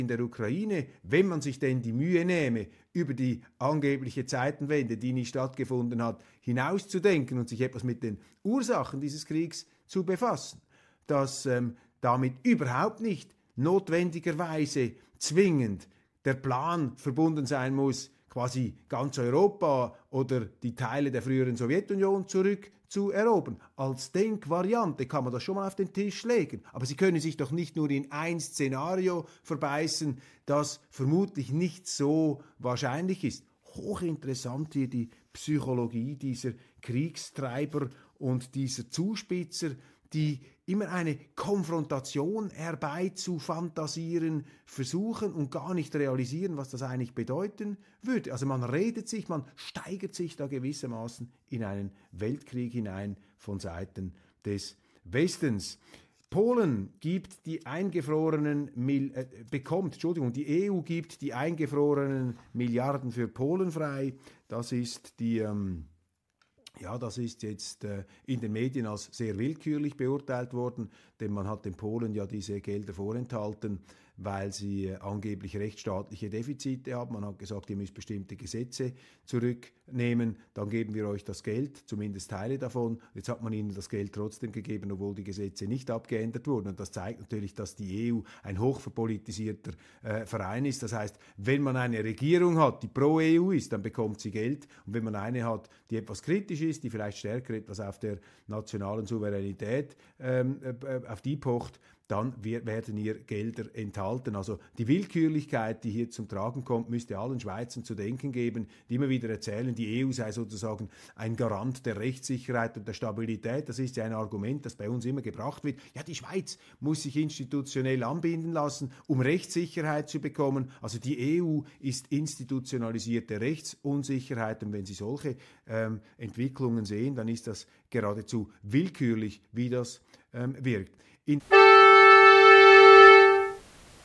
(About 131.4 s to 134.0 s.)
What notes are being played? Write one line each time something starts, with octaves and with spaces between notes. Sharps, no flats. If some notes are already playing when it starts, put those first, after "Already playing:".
G4 A4